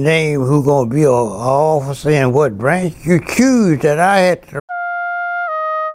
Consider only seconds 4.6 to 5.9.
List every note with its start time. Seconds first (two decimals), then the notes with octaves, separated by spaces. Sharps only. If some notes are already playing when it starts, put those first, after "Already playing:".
4.70 F5
5.48 D#5